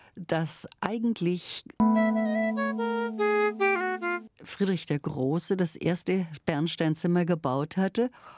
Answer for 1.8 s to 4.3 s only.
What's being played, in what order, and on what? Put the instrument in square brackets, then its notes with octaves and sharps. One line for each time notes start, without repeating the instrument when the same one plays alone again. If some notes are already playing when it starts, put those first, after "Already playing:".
Already playing: [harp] A3 B3
[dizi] E5
E5
D#5
E5
C#5
A#4
G#4
G4
F4
F#4
F4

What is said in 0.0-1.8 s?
dass eigentlich